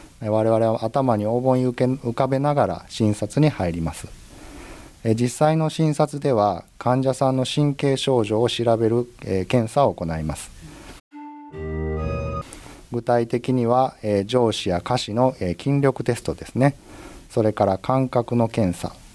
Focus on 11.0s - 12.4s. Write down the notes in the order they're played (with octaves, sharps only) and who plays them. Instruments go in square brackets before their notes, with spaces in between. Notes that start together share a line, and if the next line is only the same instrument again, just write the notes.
[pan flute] D4
[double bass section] D#2 D#3 [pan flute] G4
[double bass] A1 B2 [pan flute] C#5 [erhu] D#6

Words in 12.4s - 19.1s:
具体的には、え上肢や下肢の、え筋力テストですね。それから感覚の検査。